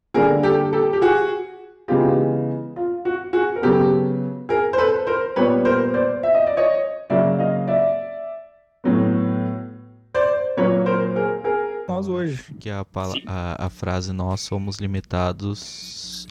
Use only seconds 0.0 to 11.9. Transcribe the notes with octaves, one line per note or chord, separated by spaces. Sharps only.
D3 G3 A#3 G#4 A#4
G4 A4
G4 A4
G4
F#4 G#4
C#3 E3 G#3 B3 F4 G4
F4
F#4
F#4 G#4
A#4
C#3 F#3 B3 G4 A4
G#4 A#4
C5
A4 B4
A#4 C5
A#2 G3 B3 B4 C#5
A#4 C5
C5 D5
E5
D#5
D5
C#5 D#5
C#3 F#3 A#3 D5 E5
D#5 F5
D5 E5
A2 F#3 B3
C5 D5
A#2 F#3 A#3 B4 C#5
A#4 C5
G#4 A#4
G#4 A#4